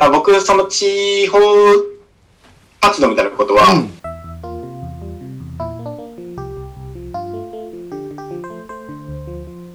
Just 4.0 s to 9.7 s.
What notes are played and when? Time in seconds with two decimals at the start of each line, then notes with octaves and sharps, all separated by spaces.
4.04 E2 E5
4.24 E2
4.43 A#3 F4
4.63 C3
4.83 E2
5.02 G3
5.21 C3
5.40 E2
5.60 A#2 E4
5.79 A#3
5.86 D4
5.98 A#3
6.18 F3
6.37 C2 G4
6.57 C2
6.76 C2
6.95 F3
7.14 G2 F4
7.34 A3
7.53 A3
7.73 F3
7.92 D3 G4
8.11 D3
8.18 G4
8.31 F3
8.44 C5
8.50 A3
8.69 A3 C5
8.89 D3
9.08 D2
9.27 F3
9.47 F3